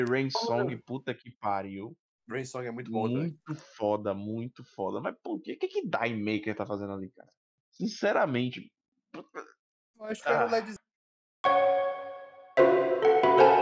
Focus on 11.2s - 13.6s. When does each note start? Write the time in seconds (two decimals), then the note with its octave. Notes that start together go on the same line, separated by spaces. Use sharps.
11.44 C#5 F#5 C#6
12.57 F4 F#4 B4 C5 E5
13.02 A4 F#5
13.23 F#4 B4 E5 B5
13.37 A4 A#4 C5 F#5 G#5 A5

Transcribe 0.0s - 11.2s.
Rain Song, puta que pariu. Rain Song é muito bom, Muito também. foda, muito foda. Mas por que? Que, que Die Maker tá fazendo ali, cara? Sinceramente. Eu acho que ah, era o Led